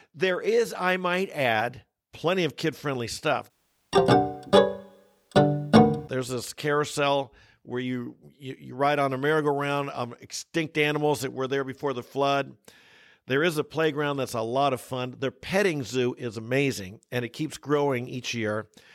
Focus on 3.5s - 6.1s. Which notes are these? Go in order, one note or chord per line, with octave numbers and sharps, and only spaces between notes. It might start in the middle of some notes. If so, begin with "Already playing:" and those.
F3 G4 A#5
C2 G2 G4 F#5
G3 G#4 A4 B4 C#5
G2 D3 A4
A1 D2 D#3 A3 B3 C#6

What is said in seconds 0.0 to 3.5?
There is, I might add, plenty of kid friendly stuff.